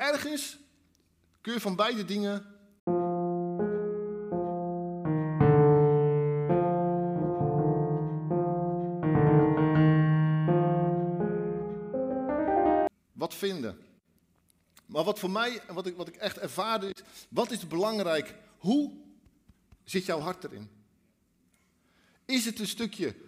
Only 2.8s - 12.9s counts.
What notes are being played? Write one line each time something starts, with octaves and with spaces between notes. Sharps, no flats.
F3
G#3
F3
D#3
D3
F3
D#3
F3
D3
D#3
F3
D#3
D3
D#3
D#3
D#3
D#3
F3
G#3
C4
C4
D4
D#4
G4
F4
D#4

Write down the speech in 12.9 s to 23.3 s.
wat vinden. Maar wat voor mij, en wat ik, wat ik echt ervaarde is, wat is belangrijk? Hoe zit jouw hart erin? Is het een stukje